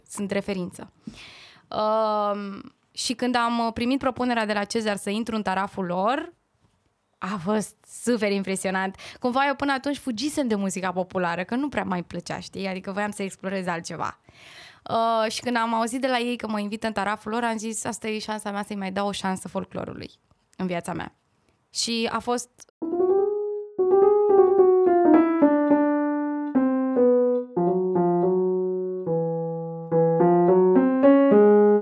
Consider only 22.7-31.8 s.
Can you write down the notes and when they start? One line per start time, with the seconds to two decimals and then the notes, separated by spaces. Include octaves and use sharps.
22.82 E4
22.92 F4
22.99 F#4
23.09 G4
23.17 G#4
23.78 F#4
23.91 G4
24.02 G#4
24.29 G4
24.38 F#4
24.47 G4
24.58 F#4
24.86 F4
25.05 D#4
25.14 E4
25.42 D4
25.70 D4
26.55 C4
26.96 B3
27.56 F3
27.67 F#3
27.95 F3
28.23 F#3
29.06 E3
29.91 E3
30.20 F3
30.48 F#3
30.75 C4
31.03 C#4
31.31 G#3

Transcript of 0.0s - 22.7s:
sunt referință. Uh, și când am primit propunerea de la Cezar să intru în taraful lor, a fost super impresionant. Cumva eu până atunci fugisem de muzica populară, că nu prea mai plăcea, știi? Adică voiam să explorez altceva. Uh, și când am auzit de la ei că mă invită în taraful lor, am zis, asta e șansa mea să-i mai dau o șansă folclorului în viața mea. Și a fost